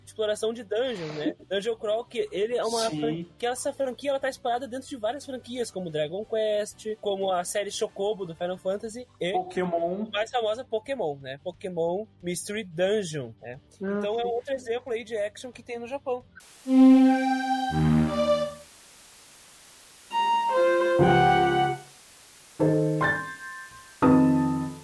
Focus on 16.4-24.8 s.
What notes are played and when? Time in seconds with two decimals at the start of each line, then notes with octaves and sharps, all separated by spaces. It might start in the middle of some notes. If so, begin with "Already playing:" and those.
16.65 C4
17.02 G5
17.69 D#2
18.05 D5
20.12 A#5
20.52 F4 C5
20.99 C#2 F3 G4 F#5 G5
22.59 D#3 A4 C5
23.01 C6 G6 A6
24.02 F2 D#3 C4 B4 A5 D#6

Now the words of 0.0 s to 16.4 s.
De exploração de dungeon, né? Dungeon Crawl, que ele é uma que essa franquia ela tá espalhada dentro de várias franquias, como Dragon Quest, como a série Chocobo do Final Fantasy e Pokémon. a mais famosa Pokémon, né? Pokémon Mystery Dungeon, né? Então é um outro exemplo aí de action que tem no Japão.